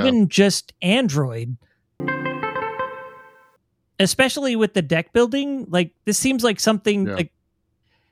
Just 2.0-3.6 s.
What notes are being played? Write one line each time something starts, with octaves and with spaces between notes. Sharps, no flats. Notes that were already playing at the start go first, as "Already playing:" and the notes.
Already playing: D3 F3 C4
C5
C5
A4
C5
A4
C5